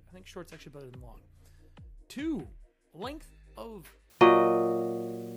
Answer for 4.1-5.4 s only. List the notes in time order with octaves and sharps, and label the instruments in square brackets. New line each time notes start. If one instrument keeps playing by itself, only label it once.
[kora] A#2 F#3 D#5